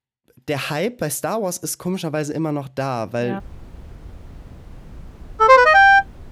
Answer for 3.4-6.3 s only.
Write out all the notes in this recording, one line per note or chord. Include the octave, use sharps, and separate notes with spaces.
A4
C5
B4
D#5
G5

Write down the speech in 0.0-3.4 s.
der Hype bei Star Wars ist komischerweise immer noch da, weil, ja.